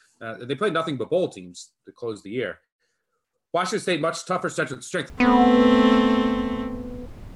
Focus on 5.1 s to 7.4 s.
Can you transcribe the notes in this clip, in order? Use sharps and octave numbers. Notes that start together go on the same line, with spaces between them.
A3 B3 C4